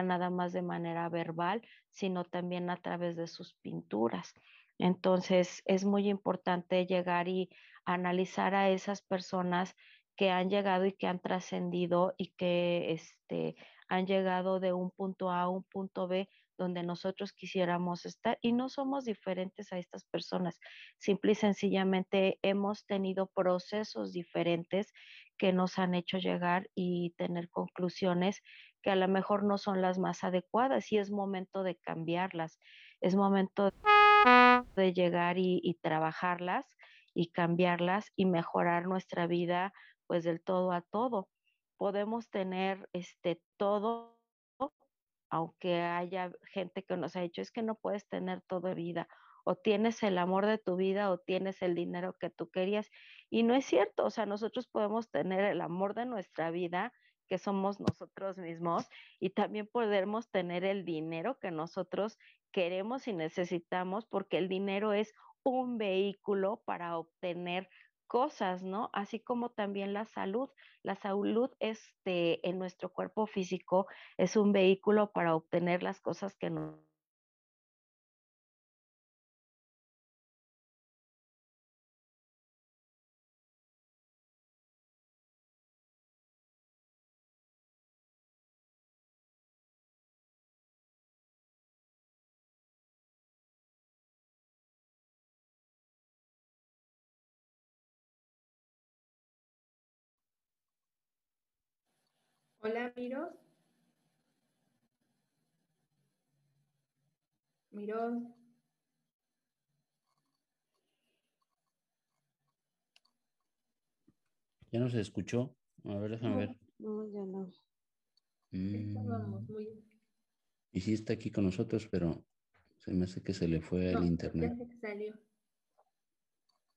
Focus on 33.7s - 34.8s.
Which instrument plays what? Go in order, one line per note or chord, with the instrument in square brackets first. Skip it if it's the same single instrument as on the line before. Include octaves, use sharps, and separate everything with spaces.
[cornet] G#4
B3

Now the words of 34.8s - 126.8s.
de llegar y, y trabajarlas y cambiarlas y mejorar nuestra vida pues del todo a todo. Podemos tener este todo aunque haya gente que nos ha dicho, es que no puedes tener toda vida, o tienes el amor de tu vida o tienes el dinero que tú querías. Y no es cierto, o sea, nosotros podemos tener el amor de nuestra vida, que somos nosotros mismos, y también podemos tener el dinero que nosotros queremos y necesitamos, porque el dinero es un vehículo para obtener cosas, ¿no? Así como también la salud. La salud este, en nuestro cuerpo físico es un vehículo para obtener las cosas que nos Hola, Miros. Miros. Ya no se escuchó. A ver, déjame ver. No, ya no. Mm. Y sí está aquí con nosotros, pero se me hace que se le fue al internet. Ya salió.